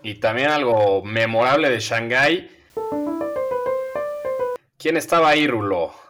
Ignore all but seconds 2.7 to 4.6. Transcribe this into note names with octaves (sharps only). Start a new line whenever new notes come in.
A4
D4
E4
D5
C5
B4
C5
D5
C5
B4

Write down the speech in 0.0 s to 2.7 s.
Y también algo memorable de Shanghái.